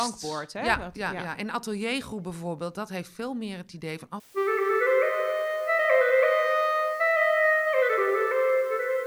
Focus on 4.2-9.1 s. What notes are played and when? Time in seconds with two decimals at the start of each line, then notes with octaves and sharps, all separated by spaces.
4.36 G4
4.48 A4
4.59 G4
4.70 A4
4.80 B4
4.86 C5
5.02 D#5
5.68 E5
5.79 D#5
5.90 C5
6.01 B4
6.12 C5
6.23 D#5
7.00 E5
7.16 D#5
7.66 D#5
7.74 C5
7.82 B4
7.89 A4
7.98 G4
8.15 A4
8.31 C5
8.71 A4
8.79 B4
8.88 C5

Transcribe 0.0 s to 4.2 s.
het klankbord. Hè? Ja, Dat- ja, ja. en ateliergroep bijvoorbeeld, dat heeft veel meer het idee van...